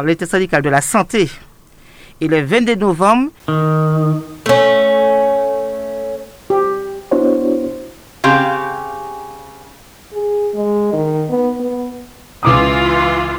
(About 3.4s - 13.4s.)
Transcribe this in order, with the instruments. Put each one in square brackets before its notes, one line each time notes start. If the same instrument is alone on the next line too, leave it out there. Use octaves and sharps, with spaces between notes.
[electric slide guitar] D#3
[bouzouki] A3 C#4
[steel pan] G4
[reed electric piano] B3 D4 E4 F#4 C5 C#5
[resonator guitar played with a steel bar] C#3 C4 G4 F5
[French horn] G#4
G#3
D#3
B3
B3
[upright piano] C#2 D6 D#6 [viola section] E3 F4